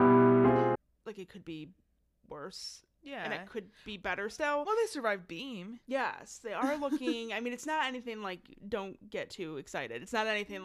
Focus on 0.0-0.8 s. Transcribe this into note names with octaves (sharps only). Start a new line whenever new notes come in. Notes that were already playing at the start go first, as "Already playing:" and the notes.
Already playing: B2 G3 B3 E4 G4
G#3 C4 F4 G#4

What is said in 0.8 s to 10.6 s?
like it could be worse. Yeah. And it could be better still. well, they survived Beam. Yes, they are looking. I mean, it's not anything like don't get too excited. It's not anything mm-hmm.